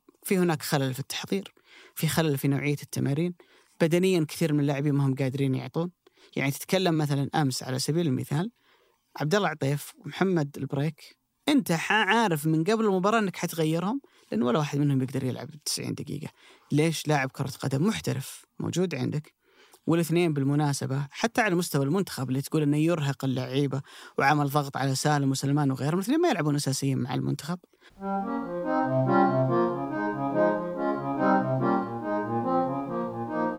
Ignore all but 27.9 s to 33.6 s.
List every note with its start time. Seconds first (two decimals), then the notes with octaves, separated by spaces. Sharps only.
27.99 G3
28.20 A#3 C#4
28.41 F3
28.63 C4 D#4
28.83 C3
29.04 G3 C#4 F4
29.25 C3
29.47 F3 A#3 F4
29.68 C#3
29.89 G#3 D#4
30.10 C#3
30.31 F3 G#3 D#4
30.52 F3
30.74 G#3 C#4 F4
30.95 C#3
31.15 G3 C4 D#4
31.37 C3
31.58 G3 A#3 C#4 F4
31.80 A#2
32.00 G#3 D#4
32.21 A#2
32.42 F3 C4
32.64 C#3
32.85 F3 A#3
33.06 A#2
33.27 F3 A#3 D#4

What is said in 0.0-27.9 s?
في هناك خلل في التحضير في خلل في نوعية التمارين. بدنيا كثير من اللاعبين ما هم قادرين يعطون. يعني تتكلم مثلا أمس على سبيل المثال عبد الله عطيف ومحمد البريك أنت عارف من قبل المباراة إنك حتغيرهم؟ لأن ولا واحد منهم يقدر يلعب 90 دقيقة. ليش لاعب كرة قدم محترف موجود عندك والاثنين بالمناسبة حتى على مستوى المنتخب اللي تقول إنه يرهق اللعيبة وعمل ضغط على سالم وسلمان وغيرهم الاثنين ما يلعبون أساسيين مع المنتخب